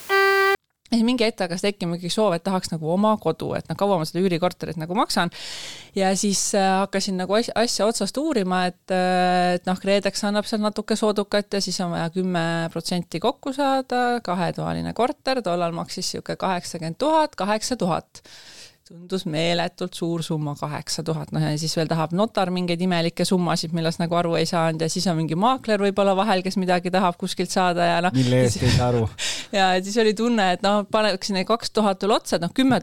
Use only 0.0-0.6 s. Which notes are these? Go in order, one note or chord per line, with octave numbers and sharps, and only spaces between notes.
G4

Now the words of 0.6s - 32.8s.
ja siis mingi hetk hakkas tekkima ikkagi soov, et tahaks nagu oma kodu, et noh, kaua ma seda üürikorterit nagu maksan. ja siis äh, hakkasin nagu asja, asja otsast uurima, et, äh, et noh, KredEx annab seal natuke soodukat ja siis on vaja kümme protsenti kokku saada, kahetoaline korter, tollal maksis niisugune kaheksakümmend tuhat, kaheksa tuhat tundus meeletult suur summa, kaheksa tuhat, noh ja siis veel tahab notar mingeid imelikke summasid, millest nagu aru ei saanud ja siis on mingi maakler võib-olla vahel, kes midagi tahab kuskilt saada ja noh. mille eest ei saa aru. ja siis oli tunne, et noh, paneks need kaks tuhat veel otsa, et noh, kümme